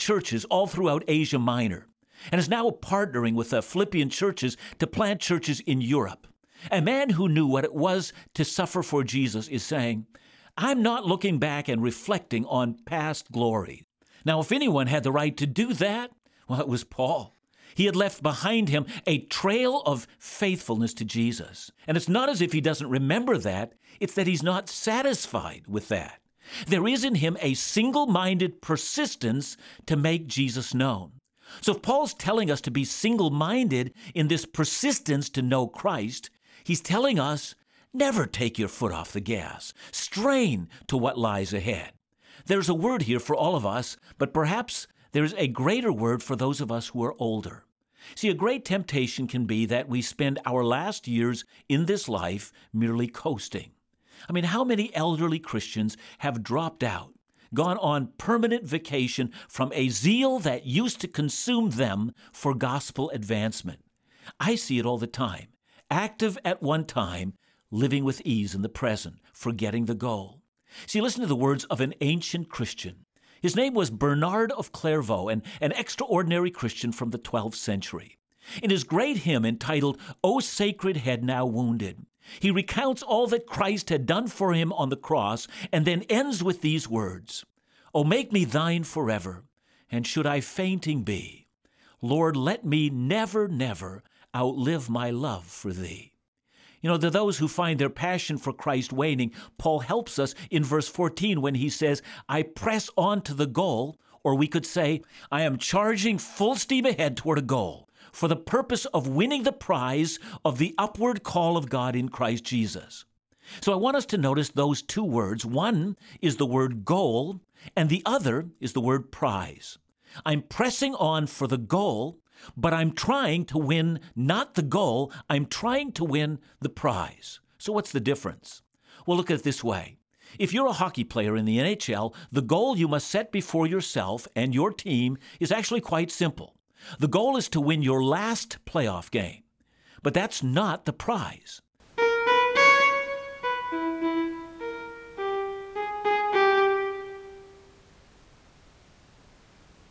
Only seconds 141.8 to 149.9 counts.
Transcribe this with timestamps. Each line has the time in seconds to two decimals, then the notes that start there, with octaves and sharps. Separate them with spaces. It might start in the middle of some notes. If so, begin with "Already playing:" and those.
141.98 A#4
142.27 B4
142.56 C#5
143.44 B4
143.72 E4
144.02 E4
144.60 A#4
145.18 G4
145.76 G#4
146.05 G#4
146.34 G4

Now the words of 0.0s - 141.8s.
churches all throughout Asia Minor, and is now partnering with the Philippian churches to plant churches in Europe. A man who knew what it was to suffer for Jesus is saying, I'm not looking back and reflecting on past glory. Now, if anyone had the right to do that, well, it was Paul. He had left behind him a trail of faithfulness to Jesus. And it's not as if he doesn't remember that, it's that he's not satisfied with that. There is in him a single minded persistence to make Jesus known. So if Paul's telling us to be single minded in this persistence to know Christ, he's telling us never take your foot off the gas, strain to what lies ahead. There's a word here for all of us, but perhaps there's a greater word for those of us who are older. See, a great temptation can be that we spend our last years in this life merely coasting. I mean, how many elderly Christians have dropped out, gone on permanent vacation from a zeal that used to consume them for gospel advancement? I see it all the time. Active at one time, living with ease in the present, forgetting the goal. See, listen to the words of an ancient Christian. His name was Bernard of Clairvaux, an, an extraordinary Christian from the 12th century. In his great hymn entitled, O Sacred Head Now Wounded, he recounts all that Christ had done for him on the cross and then ends with these words O make me thine forever, and should I fainting be, Lord, let me never, never outlive my love for thee. You know, to those who find their passion for Christ waning, Paul helps us in verse 14 when he says, I press on to the goal, or we could say, I am charging full steam ahead toward a goal for the purpose of winning the prize of the upward call of God in Christ Jesus. So I want us to notice those two words. One is the word goal, and the other is the word prize. I'm pressing on for the goal but I'm trying to win not the goal, I'm trying to win the prize. So, what's the difference? Well, look at it this way. If you're a hockey player in the NHL, the goal you must set before yourself and your team is actually quite simple. The goal is to win your last playoff game. But that's not the prize.